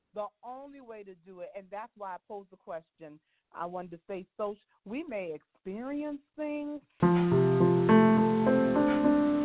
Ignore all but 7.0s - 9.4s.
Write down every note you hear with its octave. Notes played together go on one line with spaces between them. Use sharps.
F3
C3
F3
A3
A3
C4
D4
D4